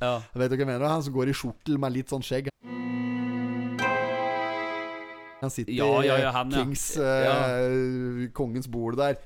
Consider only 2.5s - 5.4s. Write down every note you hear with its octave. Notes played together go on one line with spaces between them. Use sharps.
A#2 F3 B3
E4 G#4 C5 G5